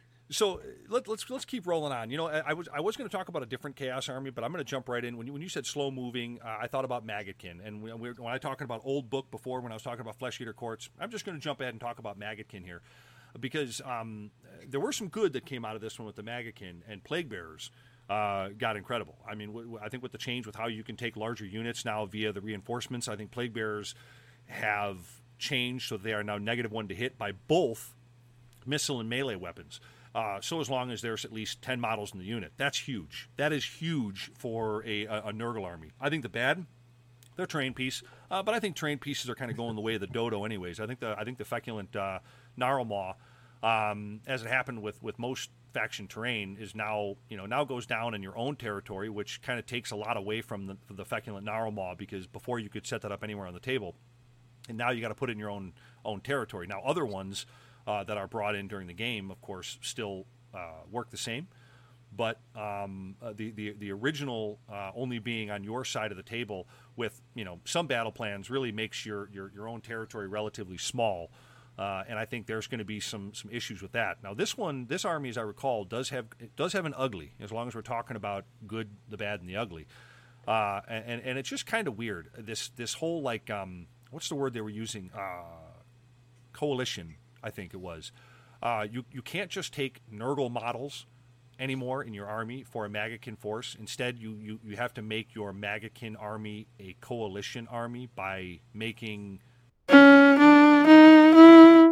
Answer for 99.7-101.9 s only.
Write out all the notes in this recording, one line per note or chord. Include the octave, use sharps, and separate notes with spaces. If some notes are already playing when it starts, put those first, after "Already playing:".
C#4
D4
D#4
E4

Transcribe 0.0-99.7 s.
so let, let's let's keep rolling on. You know, I, I was I was going to talk about a different chaos army, but I'm going to jump right in. When you when you said slow moving, uh, I thought about Maggotkin, and we, we, when I talking about old book before, when I was talking about Flesh Eater Courts, I'm just going to jump ahead and talk about Maggotkin here, because um, there were some good that came out of this one with the Maggotkin and Plague Bearers. Uh, got incredible. I mean, w- w- I think with the change with how you can take larger units now via the reinforcements, I think Plague Bearers have changed, so they are now negative one to hit by both missile and melee weapons. Uh, so as long as there's at least 10 models in the unit. That's huge. That is huge for a, a, a Nurgle army. I think the bad, they're terrain piece, uh, but I think terrain pieces are kind of going the way of the dodo anyways. I think the I think the feculent Gnarlmaw, um, as it happened with, with most faction terrain, is now you know now goes down in your own territory, which kind of takes a lot away from the, the feculent Gnarlmaw because before you could set that up anywhere on the table and now you got to put it in your own own territory. Now, other ones uh, that are brought in during the game, of course, still uh, work the same, but um, uh, the, the the original uh, only being on your side of the table with you know some battle plans really makes your your, your own territory relatively small. Uh, and I think there's going to be some some issues with that. Now, this one, this army, as I recall, does have does have an ugly. As long as we're talking about good, the bad, and the ugly, uh, and and it's just kind of weird. This this whole like um, what's the word they were using? Uh, coalition, I think it was. Uh, you you can't just take Nurgle models anymore in your army for a Maggotkin force. Instead, you, you, you have to make your Magakin army a coalition army by making